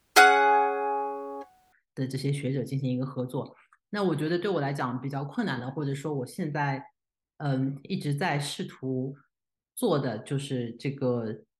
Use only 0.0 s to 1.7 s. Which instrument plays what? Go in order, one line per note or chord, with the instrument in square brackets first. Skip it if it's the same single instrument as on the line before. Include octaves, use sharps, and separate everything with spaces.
[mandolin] C#4 G#4 F#5